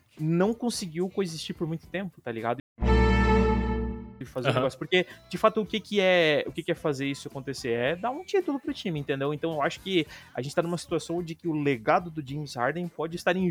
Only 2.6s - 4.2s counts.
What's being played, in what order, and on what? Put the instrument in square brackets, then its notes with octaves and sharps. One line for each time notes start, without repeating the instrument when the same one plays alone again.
[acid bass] B1 [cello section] A#2 G3 A4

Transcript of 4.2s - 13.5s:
E fazer o Aham. negócio. Porque, de fato, o que que é o que que é fazer isso acontecer? É dar um título pro time, entendeu? Então eu acho que a gente tá numa situação de que o legado do James Harden pode estar em